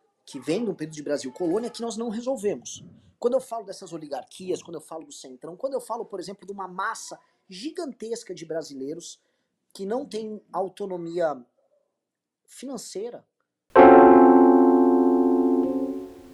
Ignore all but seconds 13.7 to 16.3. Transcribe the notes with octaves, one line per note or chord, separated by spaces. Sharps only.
C4 C#4 F4 F#4 A4 C5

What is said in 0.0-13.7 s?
que vem do período de Brasil colônia, que nós não resolvemos. Quando eu falo dessas oligarquias, quando eu falo do centrão, quando eu falo, por exemplo, de uma massa gigantesca de brasileiros que não tem autonomia financeira